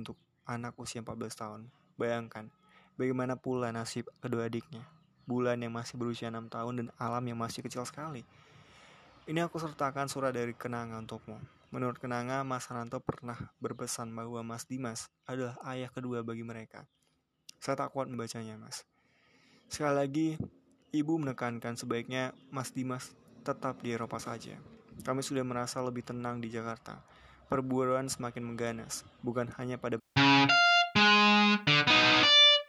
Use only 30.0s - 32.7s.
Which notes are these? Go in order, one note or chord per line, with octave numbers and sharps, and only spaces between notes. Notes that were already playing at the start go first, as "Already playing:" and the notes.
C#3
F5
G#3
D3
B3 D#4
D5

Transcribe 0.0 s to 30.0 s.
untuk anak usia 14 tahun. Bayangkan, bagaimana pula nasib kedua adiknya. Bulan yang masih berusia 6 tahun dan Alam yang masih kecil sekali. Ini aku sertakan surat dari Kenanga untukmu. Menurut Kenanga, Mas Hananto pernah berpesan bahwa Mas Dimas adalah ayah kedua bagi mereka. Saya tak kuat membacanya, Mas. Sekali lagi, Ibu menekankan sebaiknya Mas Dimas tetap di Eropa saja. Kami sudah merasa lebih tenang di Jakarta perburuan semakin mengganas, bukan hanya pada